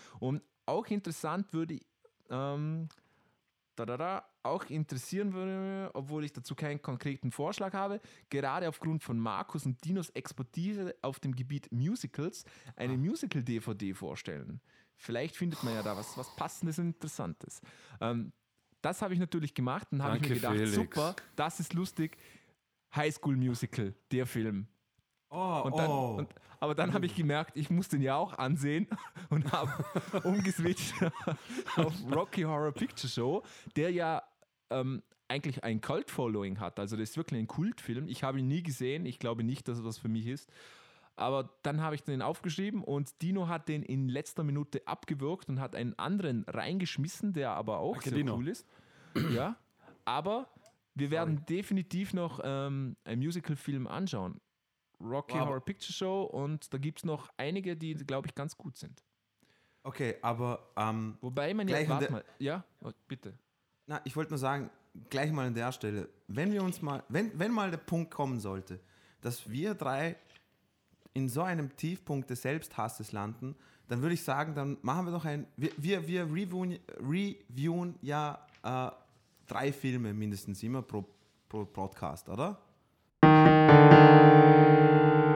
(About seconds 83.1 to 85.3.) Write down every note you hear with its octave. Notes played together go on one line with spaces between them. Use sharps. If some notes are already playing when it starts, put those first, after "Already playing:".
D#3
D#3
D3
D#3